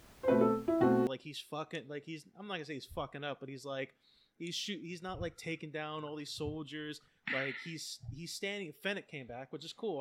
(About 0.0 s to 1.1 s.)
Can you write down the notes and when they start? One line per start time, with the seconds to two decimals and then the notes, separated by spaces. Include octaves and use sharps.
0.23 C5
0.28 B2 A3 C4 B4
0.41 A4
0.68 E4
0.80 B2 A3 C4 F#4